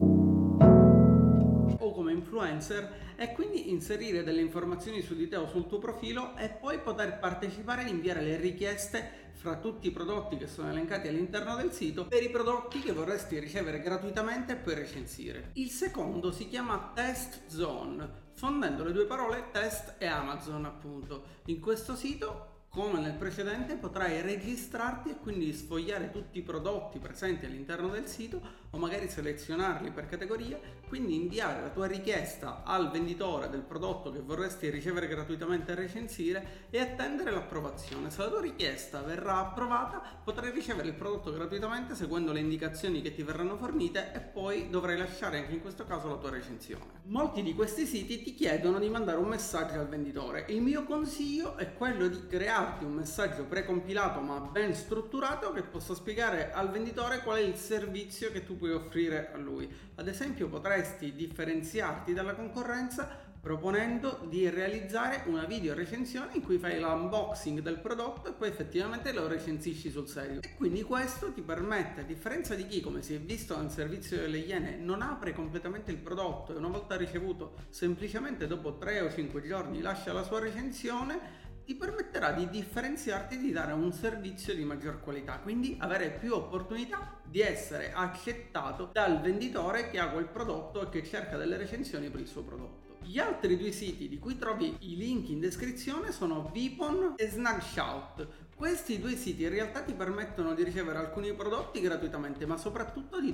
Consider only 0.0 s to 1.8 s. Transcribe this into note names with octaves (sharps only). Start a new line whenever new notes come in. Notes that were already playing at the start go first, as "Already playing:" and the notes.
Already playing: F#2 D#3 F#3 A3
E2 B2 F#3 A3 E5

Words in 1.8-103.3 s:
o come influencer influencer e quindi inserire delle informazioni su di te o sul tuo profilo e poi poter partecipare e inviare le richieste fra tutti i prodotti che sono elencati all'interno del sito per i prodotti che vorresti ricevere gratuitamente e poi recensire. Il secondo si chiama Test Zone, fondendo le due parole test e Amazon appunto. In questo sito come nel precedente potrai registrarti e quindi sfogliare tutti i prodotti presenti all'interno del sito o magari selezionarli per categoria, quindi inviare la tua richiesta al venditore del prodotto che vorresti ricevere gratuitamente e recensire e attendere l'approvazione. Se la tua richiesta verrà approvata potrai ricevere il prodotto gratuitamente seguendo le indicazioni che ti verranno fornite e poi dovrai lasciare anche in questo caso la tua recensione. Molti di questi siti ti chiedono di mandare un messaggio al venditore. Il mio consiglio è quello di creare crearti un messaggio precompilato ma ben strutturato che possa spiegare al venditore qual è il servizio che tu puoi offrire a lui. Ad esempio potresti differenziarti dalla concorrenza proponendo di realizzare una video recensione in cui fai l'unboxing del prodotto e poi effettivamente lo recensisci sul serio. E quindi questo ti permette, a differenza di chi, come si è visto nel servizio delle Iene, non apre completamente il prodotto e una volta ricevuto semplicemente dopo 3 o 5 giorni lascia la sua recensione, ti permetterà di differenziarti e di dare un servizio di maggior qualità, quindi avere più opportunità di essere accettato dal venditore che ha quel prodotto e che cerca delle recensioni per il suo prodotto. Gli altri due siti di cui trovi i link in descrizione sono Vipon e Snagshout. Questi due siti in realtà ti permettono di ricevere alcuni prodotti gratuitamente, ma soprattutto di